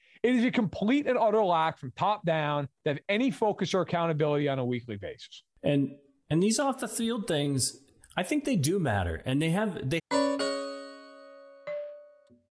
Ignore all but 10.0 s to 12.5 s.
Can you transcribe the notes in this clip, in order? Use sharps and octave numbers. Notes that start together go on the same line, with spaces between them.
C#4 B4 C#5 D5
G#4 C#5 D#5 F#5
D5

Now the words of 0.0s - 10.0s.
It is a complete and utter lack from top down to have any focus or accountability on a weekly basis. And and these off the field things, I think they do matter, and they have they